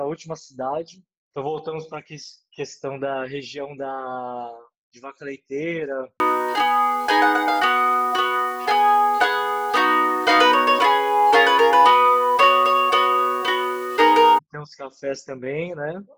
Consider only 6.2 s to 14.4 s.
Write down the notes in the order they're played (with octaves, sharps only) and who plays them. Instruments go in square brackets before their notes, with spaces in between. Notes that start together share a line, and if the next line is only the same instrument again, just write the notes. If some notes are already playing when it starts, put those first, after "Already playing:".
Already playing: [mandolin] B3 D#4 F#4
B3 D#4 G#4
B3 D#4 G#4 G#5
F#5
F#5
F5
B3 F#4 F#5
B3 F#4
B3 F4 G#4 G#5
B3 F4 G#4 F#5
B3 D#4 F#4
B3 D#4 F#4 F5
B4
C#5
C#5
C#4 F4 B4
G#4
C#4 F4 G#4 A#4
B4
A#4
B4
B3 F#4
B3 F#4 C#5
C#5
B3 F#4 C#5
B3 F#4
B3 D#4 G#4 A#4
A#4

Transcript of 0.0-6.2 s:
a última cidade. Então voltamos para a questão da região da de vaca leiteira,